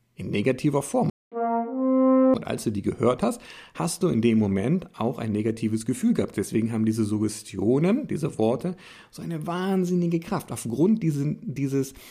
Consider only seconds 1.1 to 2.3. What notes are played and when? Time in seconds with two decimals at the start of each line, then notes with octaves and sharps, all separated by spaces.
1.34 A#3
1.66 C4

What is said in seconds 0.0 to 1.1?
in negativer Form.